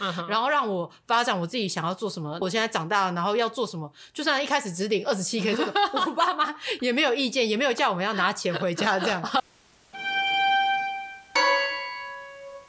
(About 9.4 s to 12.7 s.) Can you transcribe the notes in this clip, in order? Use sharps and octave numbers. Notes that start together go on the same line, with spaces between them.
G5
C#5 B5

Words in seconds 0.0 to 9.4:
然后让我发展我自己想要做什么。我现在长大了，然后要做什么，就算一开始只领二十七 K，我爸妈也没有意见，也没有叫我们要拿钱回家这样。